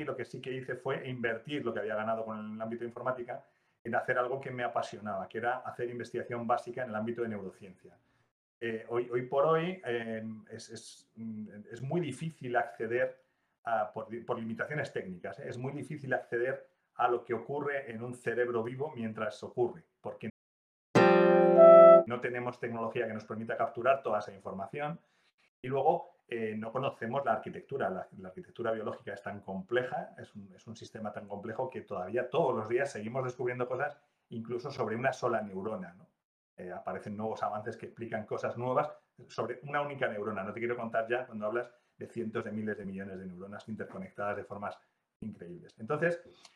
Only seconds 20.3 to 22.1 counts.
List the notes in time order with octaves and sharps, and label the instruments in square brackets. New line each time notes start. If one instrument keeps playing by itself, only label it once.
[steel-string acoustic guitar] F3 G3 C4
[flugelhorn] E5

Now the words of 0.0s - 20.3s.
lo que sí que hice fue invertir lo que había ganado con el ámbito de informática en hacer algo que me apasionaba, que era hacer investigación básica en el ámbito de neurociencia. Eh, hoy, por hoy em, es, muy difícil acceder, por, limitaciones técnicas, ¿eh? es muy difícil acceder a lo que ocurre en un cerebro vivo mientras ocurre, porque